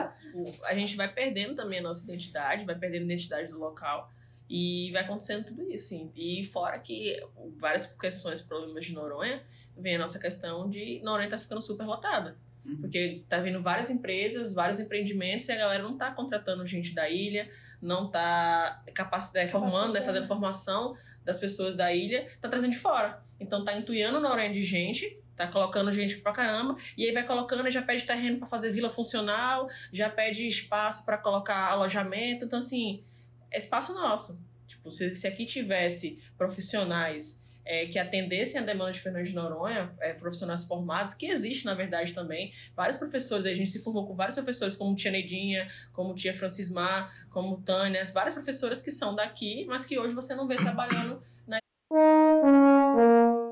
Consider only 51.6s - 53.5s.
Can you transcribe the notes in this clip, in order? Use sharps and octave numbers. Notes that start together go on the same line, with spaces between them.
D#4
C#4
A#3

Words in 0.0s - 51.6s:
tipo, a gente vai perdendo também a nossa identidade, vai perdendo a identidade do local. E vai acontecendo tudo isso, sim. E fora que várias questões, problemas de Noronha, vem a nossa questão de Noronha tá ficando super lotada. Uhum. Porque tá vindo várias empresas, vários empreendimentos e a galera não tá contratando gente da ilha, não tá capacitando, formando, né, Capacitando. fazendo formação das pessoas da ilha, tá trazendo de fora. Então tá entuiando Noronha de gente, tá colocando gente pra caramba, e aí vai colocando e já pede terreno pra fazer vila funcional, já pede espaço pra colocar alojamento. Então, assim, é espaço nosso. Tipo, se, se aqui tivesse profissionais é, que atendessem a demanda de Fernando de Noronha, é, profissionais formados, que existe na verdade também. Vários professores, a gente se formou com vários professores, como Tia Nedinha, como Tia Francismar, como Tânia, várias professoras que são daqui, mas que hoje você não vê trabalhando na